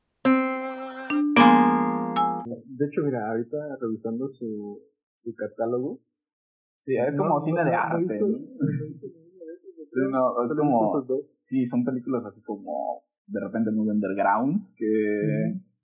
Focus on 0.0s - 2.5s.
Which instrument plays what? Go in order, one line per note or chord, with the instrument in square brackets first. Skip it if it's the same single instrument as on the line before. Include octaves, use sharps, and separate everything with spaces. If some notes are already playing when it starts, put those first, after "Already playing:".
[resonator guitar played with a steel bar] C4
[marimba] D4
[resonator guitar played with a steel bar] F3 G#3 A#3 [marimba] B3
[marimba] G#5 E6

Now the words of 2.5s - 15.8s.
De hecho, mira, ahorita revisando su, su catálogo. Sí, es como cine de arte. sí, no, es como. Sí, son películas así como de repente muy underground que,